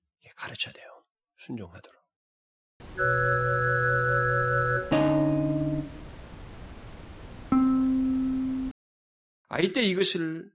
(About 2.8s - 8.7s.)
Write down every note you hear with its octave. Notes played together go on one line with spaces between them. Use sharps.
B2 B4 C#5 E6 F#6 G#6
D3 C#4 D#4 C#5 D#5
C4